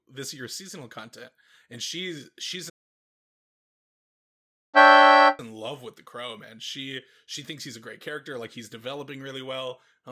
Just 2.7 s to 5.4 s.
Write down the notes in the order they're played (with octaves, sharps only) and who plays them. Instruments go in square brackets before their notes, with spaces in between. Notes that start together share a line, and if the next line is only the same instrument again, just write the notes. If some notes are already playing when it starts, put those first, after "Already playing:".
[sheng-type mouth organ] D4 C#5 E5 G5 E6 G6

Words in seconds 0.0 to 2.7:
this year's seasonal content, and she's she's